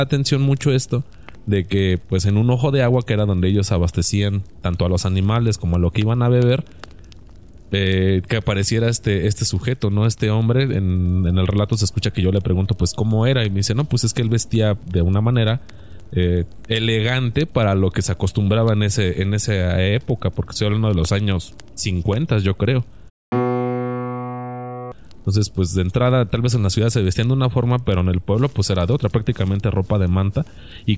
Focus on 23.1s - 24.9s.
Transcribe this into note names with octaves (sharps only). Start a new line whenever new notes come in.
B2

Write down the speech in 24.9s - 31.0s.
Entonces, pues de entrada, tal vez en la ciudad se vestían de una forma, pero en el pueblo pues era de otra, prácticamente ropa de manta. Y